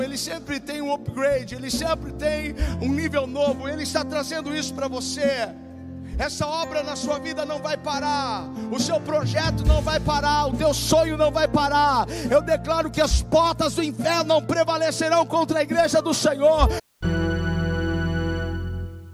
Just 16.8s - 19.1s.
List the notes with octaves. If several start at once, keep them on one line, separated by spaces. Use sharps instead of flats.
F1 F2 E3 F#3 F#6